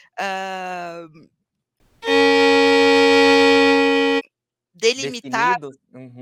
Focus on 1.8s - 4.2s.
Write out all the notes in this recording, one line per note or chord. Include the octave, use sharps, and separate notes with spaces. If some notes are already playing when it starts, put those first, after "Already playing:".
C#4 A#4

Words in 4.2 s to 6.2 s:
delimitados, definidos, uhum.